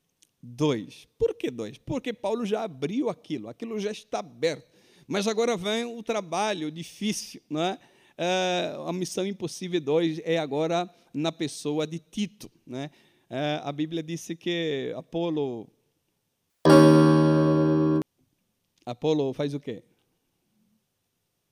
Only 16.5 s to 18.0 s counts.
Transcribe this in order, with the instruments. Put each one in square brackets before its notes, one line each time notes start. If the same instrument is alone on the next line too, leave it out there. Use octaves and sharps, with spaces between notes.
[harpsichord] D#2 C#4